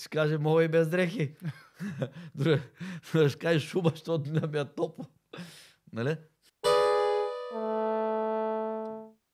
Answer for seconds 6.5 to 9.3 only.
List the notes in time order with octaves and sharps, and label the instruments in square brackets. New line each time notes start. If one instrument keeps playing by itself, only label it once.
[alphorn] G#4 [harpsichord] B4 D5 D#5
[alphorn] A3